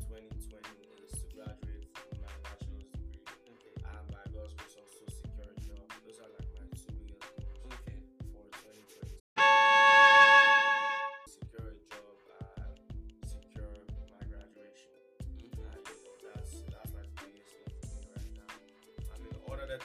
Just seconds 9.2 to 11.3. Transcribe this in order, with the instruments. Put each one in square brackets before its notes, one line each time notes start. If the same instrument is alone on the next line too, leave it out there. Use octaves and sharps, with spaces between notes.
[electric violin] C#5 A5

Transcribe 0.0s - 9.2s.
2020